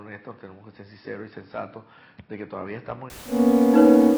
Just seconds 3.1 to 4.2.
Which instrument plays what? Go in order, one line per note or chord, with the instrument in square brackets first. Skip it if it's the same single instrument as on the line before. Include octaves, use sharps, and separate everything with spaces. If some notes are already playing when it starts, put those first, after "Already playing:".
[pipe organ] A#3 B3 C#4
[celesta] D#4 B4 C#5